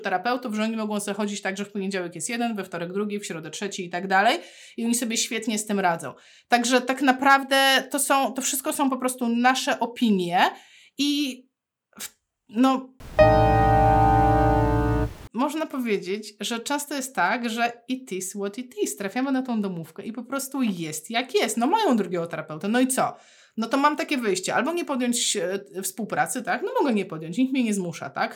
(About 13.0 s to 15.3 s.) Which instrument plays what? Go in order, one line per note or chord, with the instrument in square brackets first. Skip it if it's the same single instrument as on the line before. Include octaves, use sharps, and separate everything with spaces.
[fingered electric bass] A#1 A2 [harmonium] D3 D4 D#4 [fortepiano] D#5 [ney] G5